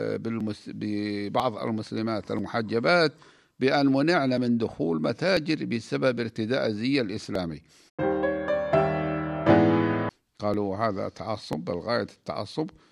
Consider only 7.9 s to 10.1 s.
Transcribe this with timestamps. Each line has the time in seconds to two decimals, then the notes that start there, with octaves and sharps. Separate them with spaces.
7.99 D#2 D#3 G3 C5
8.23 C#5
8.48 D5
8.73 D#2 D#3 G3 E5
9.46 A2 E3 G#3 B3 D#4 D5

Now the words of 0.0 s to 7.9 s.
ببعض المسلمات المحجبات بأن منعن من دخول متاجر بسبب ارتداء الزي الإسلامي.